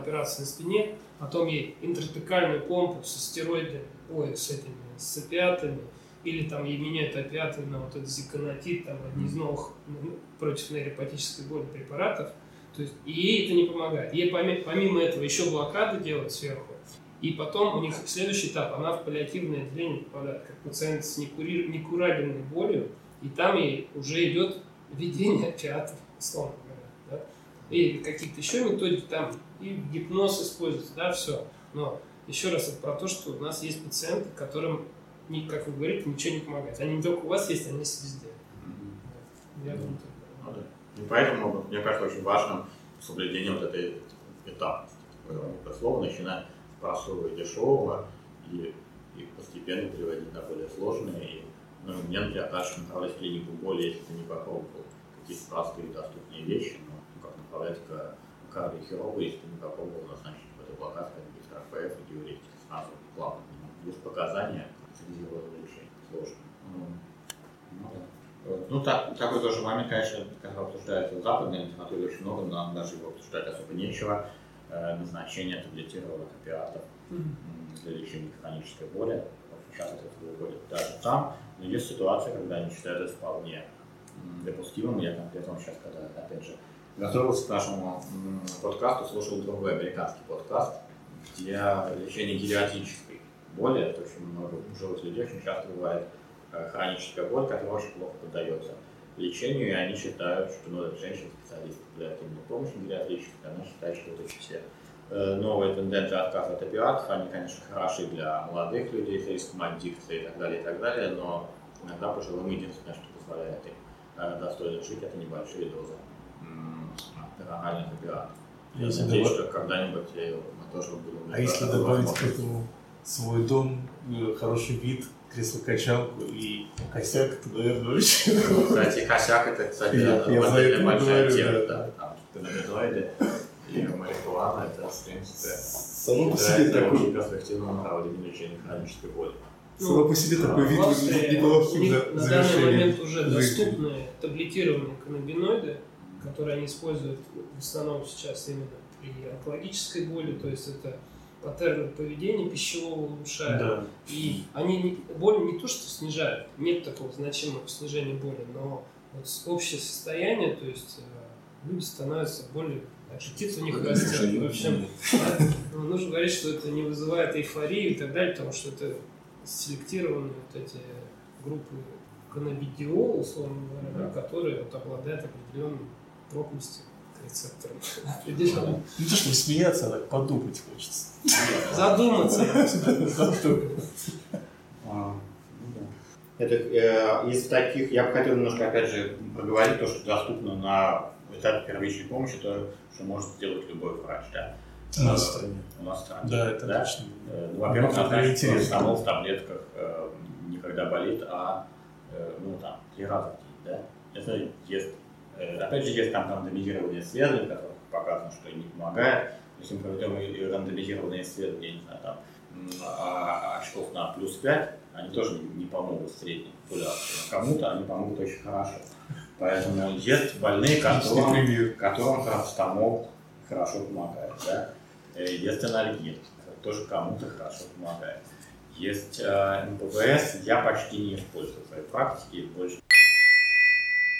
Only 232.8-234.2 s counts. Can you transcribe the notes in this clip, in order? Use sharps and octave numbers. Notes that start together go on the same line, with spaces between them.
B6 D#7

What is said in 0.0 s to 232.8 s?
операция на спине, потом ей интратекальную помпу со стероидами, ой, с этими, с опиатами, или там ей меняют опиаты на вот этот зиконатит, там одни из новых ну, против нейропатической боли препаратов, то есть, и ей это не помогает. Ей поми- помимо этого еще блокады делают сверху, и потом у них следующий этап, она в паллиативное отделение попадает, как пациент с некури- некурабельной болью, и там ей уже идет введение опиатов, условно говоря. Да? И какие-то еще методики там, и гипноз используется, да, все. Но еще раз это про то, что у нас есть пациенты, которым, как вы говорите, ничего не помогает. Они не только у вас есть, они есть везде. Я думаю, так. Ну да. И поэтому, мне кажется, очень важным соблюдение вот этой этапности. Это слово начинать с простого и дешевого и, и постепенно переводить на более сложные. И, ну, мне, например, дальше направлять клинику боли, если ты не попробовал какие-то простые доступные вещи, ну, как направлять к кардиохирургу, если ты не попробовал назначить какой-то блокад, какие-то РФФ и диуретики сразу плавно. Есть показания специализированного лечения. Сложно. Ну, ну. Ну, так, такой тоже момент, конечно, когда обсуждается в западной литературе очень много, но нам даже его обсуждать особо нечего. Э, назначение таблетированных опиатов для лечения хронической боли. Сейчас это выходит даже там. Но есть ситуация, когда они считают это вполне допустимым. Я конкретно сейчас, когда, опять же, готовился к нашему подкасту, слушал другой американский подкаст, где лечение гериатрической боли, это очень много пожилых людей, очень часто бывает э, хроническая боль, которая очень плохо поддается лечению, и они считают, что ну, женщина-специалист для именно помощи гериатрической, она считает, что эти все э, новые тенденции отказа от оператов, они, конечно, хороши для молодых людей с риском аддикции и так далее, и так далее, но иногда пожилым единственное, что позволяет им э, достойно жить, это небольшие дозы пероральных оператов. Я Если надеюсь, добав- что когда-нибудь э, мы тоже будем... А если это добавить к этому свой дом, э, хороший вид, кресло-качалку и косяк, то, наверное, очень... Кстати, косяк это, кстати, Я- это я за это большая говорю, тема, да. да. Там каннабиноиды и марихуана, это, в принципе, Само по себе такой, очень перспективным направлением лечения хронической боли. само по себе такой вид выглядит неплохим на данный момент уже доступны таблетированные каннабиноиды, которые они используют в основном сейчас именно при онкологической боли, то есть это паттерны поведения пищевого улучшают. Да. И они не- боль не то что снижают, нет такого значимого снижения боли, но вот общее состояние, то есть э, люди становятся более аппетит у них растет. В общем, ну, нужно говорить, что это не вызывает эйфорию и так далее, потому что это селектированные вот эти группы каннабидиол, условно говоря, да, которые вот обладают определенным прочностью к рецепторам. Определенным. Не то, чтобы смеяться, а так подумать хочется. Задуматься. А, ну да. Это э, из таких, я бы хотел немножко, опять же, проговорить то, что доступно на этапе первичной помощи, то, что может сделать любой врач, да. У нас в стране. У нас в стране. Да, это точно. Э, Ну, во-первых, назначить интересно. парацетамол в таблетках э, не когда болит, а ну там три раза в день, да. Это есть, э, опять же, есть там рандомизированные исследования, которые показано, что не помогает. Если мы проведем рандомизированные исследования, не знаю, там м, а- очков на плюс 5, они тоже не, помогут в средней популяции. Кому-то они помогут очень хорошо. Поэтому есть больные, которым, которым парацетамол хорошо помогает. Да? Э, Есть анальгин, тоже кому-то хорошо помогает. Есть э, МПВС, я почти не использую в своей практике, больше